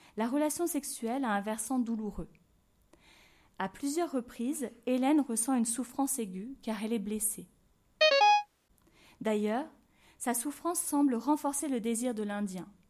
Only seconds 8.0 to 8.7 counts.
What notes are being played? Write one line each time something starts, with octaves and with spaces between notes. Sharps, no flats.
D#5
C#5
G#5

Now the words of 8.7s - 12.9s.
D'ailleurs, sa souffrance semble renforcer le désir de l'Indien.